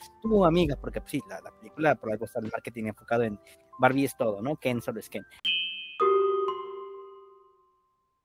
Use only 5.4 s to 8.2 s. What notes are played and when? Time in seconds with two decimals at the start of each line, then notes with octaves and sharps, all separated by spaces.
5.45 D#7 E7 F#7 G7
6.00 F#4 G4 A#4 D#6
6.48 C6